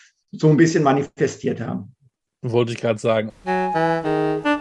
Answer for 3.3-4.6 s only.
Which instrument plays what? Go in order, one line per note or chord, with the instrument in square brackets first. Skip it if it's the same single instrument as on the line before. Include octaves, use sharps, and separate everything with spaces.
[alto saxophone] F#3 [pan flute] G#5
[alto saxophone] E3
[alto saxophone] D#3 [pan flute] G#4
[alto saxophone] D4 [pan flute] D6